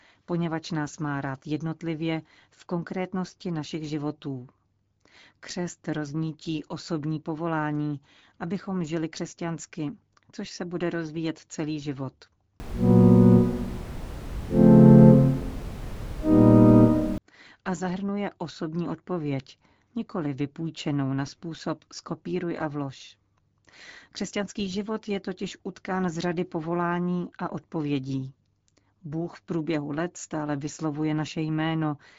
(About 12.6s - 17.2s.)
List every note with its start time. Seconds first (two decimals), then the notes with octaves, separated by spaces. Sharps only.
12.75 A#2 F#3 B3
14.49 C#3 F3 A3 C4
16.23 A#2 G3 B3 D#4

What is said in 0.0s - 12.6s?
poněvadž nás má rád jednotlivě v konkrétnosti našich životů. Křest roznítí osobní povolání, abychom žili křesťansky, což se bude rozvíjet celý život.